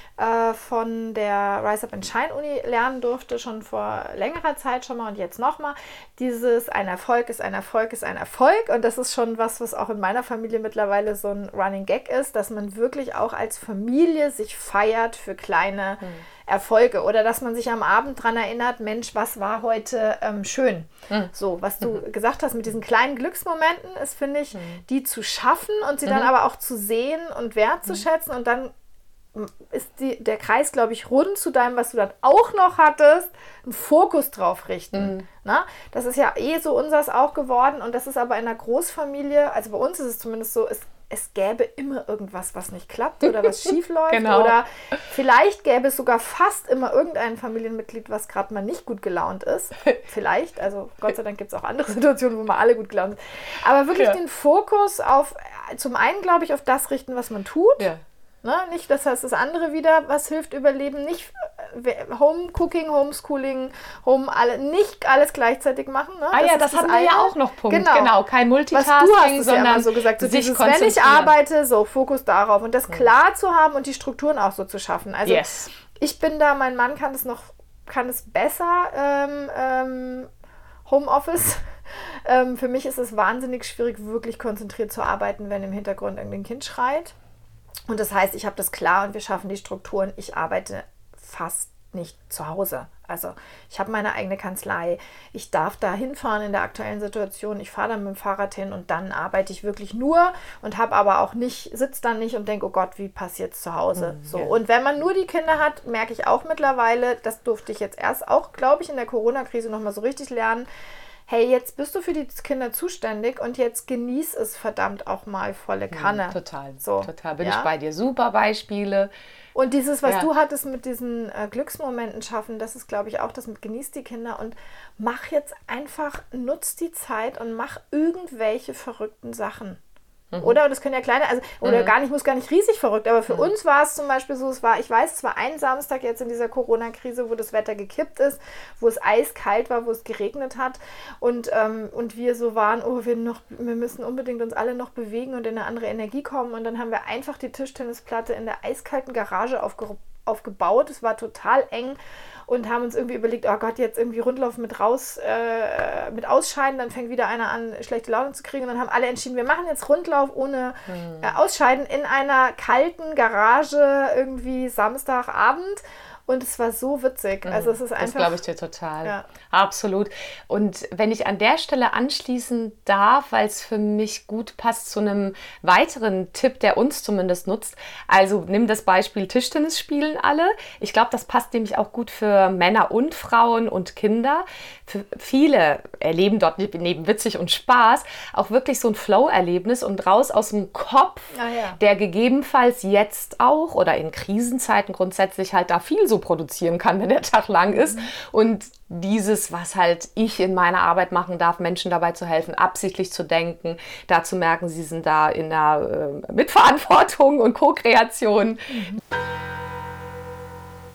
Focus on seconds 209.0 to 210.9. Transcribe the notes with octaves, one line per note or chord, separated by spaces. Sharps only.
F1 B4 A#5 G6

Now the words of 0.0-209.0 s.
äh, von der Rise Up and Shine Uni lernen durfte, schon vor längerer Zeit schon mal und jetzt nochmal. Dieses ein Erfolg ist ein Erfolg ist ein Erfolg und das ist schon was, was auch in meiner Familie mittlerweile so ein Running Gag ist, dass man wirklich auch als Familie sich feiert für kleine mhm Erfolge oder dass man sich am Abend daran erinnert, Mensch, was war heute ähm, schön. Mhm. So, was du mhm. gesagt hast mit diesen kleinen Glücksmomenten, ist, finde ich, mhm. die zu schaffen und sie dann mhm. aber auch zu sehen und wertzuschätzen und dann ist die, der Kreis, glaube ich, rund zu deinem, was du dann auch noch hattest, einen Fokus drauf richten. Mhm. Na? Das ist ja eh so unseres auch geworden und das ist aber in einer Großfamilie, also bei uns ist es zumindest so, es, es gäbe immer irgendwas, was nicht klappt oder was schief läuft. genau. Oder vielleicht gäbe es sogar fast immer irgendein Familienmitglied, was gerade mal nicht gut gelaunt ist. Vielleicht, also Gott sei Dank gibt es auch andere Situationen, wo man alle gut gelaunt sind. Aber wirklich ja. den Fokus auf, zum einen glaube ich, auf das richten, was man tut. Ja Ne? Nicht, das heißt, das andere wieder, was hilft überleben, nicht äh, Home Cooking, Homeschooling, Home alle, nicht alles gleichzeitig machen. Ne? Ah das ja, das, das haben wir ja auch noch Punkt. Genau, genau kein Multitasking, was du hast sondern ja so gesagt, so dieses, wenn ich arbeite, so Fokus darauf und das klar zu haben und die Strukturen auch so zu schaffen. Also yes. ich bin da, mein Mann kann es noch, kann es besser. Ähm, ähm, Homeoffice. ähm, für mich ist es wahnsinnig schwierig, wirklich konzentriert zu arbeiten, wenn im Hintergrund irgendein Kind schreit. Und das heißt, ich habe das klar und wir schaffen die Strukturen. Ich arbeite fast nicht zu Hause. Also ich habe meine eigene Kanzlei. Ich darf da hinfahren in der aktuellen Situation. Ich fahre dann mit dem Fahrrad hin und dann arbeite ich wirklich nur und habe aber auch nicht, sitze dann nicht und denke, oh Gott, wie passiert es zu Hause? Mhm, so. Ja. Und wenn man nur die Kinder hat, merke ich auch mittlerweile, das durfte ich jetzt erst auch, glaube ich, in der Corona-Krise nochmal so richtig lernen hey, jetzt bist du für die Kinder zuständig und jetzt genieß es verdammt auch mal volle hm, Kanne. Ja, total, so, total. Bin ja? ich bei dir. Super Beispiele. Und dieses, was ja. du hattest mit diesen äh, Glücksmomenten schaffen, das ist, glaube ich, auch das mit genieß die Kinder und mach jetzt einfach, nutz die Zeit und mach irgendwelche verrückten Sachen. Mhm. Oder das können ja kleine, also oder mhm. gar nicht, muss gar nicht riesig verrückt, aber für mhm. uns war es zum Beispiel so, es war, ich weiß, es war ein Samstag jetzt in dieser Corona-Krise, wo das Wetter gekippt ist, wo es eiskalt war, wo es geregnet hat und, ähm, und wir so waren, oh, wir noch, wir müssen unbedingt uns alle noch bewegen und in eine andere Energie kommen und dann haben wir einfach die Tischtennisplatte in der eiskalten Garage aufge aufgebaut. Es war total eng und haben uns irgendwie überlegt, oh Gott, jetzt irgendwie Rundlauf mit raus, äh, mit ausscheiden, dann fängt wieder einer an, schlechte Laune zu kriegen. Und dann haben alle entschieden, wir machen jetzt Rundlauf ohne hm. äh, Ausscheiden in einer kalten Garage irgendwie Samstagabend. Und es war so witzig. Mhm. Also es ist einfach. Das glaube ich dir total. Ja. Absolut. Und wenn ich an der Stelle anschließen darf, weil es für mich gut passt zu einem weiteren Tipp, der uns zumindest nutzt. Also nimm das Beispiel Tischtennis spielen alle. Ich glaube, das passt nämlich auch gut für Männer und Frauen und Kinder. Für viele erleben dort neben witzig und Spaß auch wirklich so ein Flow-Erlebnis und raus aus dem Kopf, ah, ja. der gegebenenfalls jetzt auch oder in Krisenzeiten grundsätzlich halt da viel so produzieren kann, wenn der Tag lang ist. Mhm. Und dieses, was halt ich in meiner Arbeit machen darf, Menschen dabei zu helfen, absichtlich zu denken, da zu merken, sie sind da in der äh, Mitverantwortung und Co-Kreation, mhm.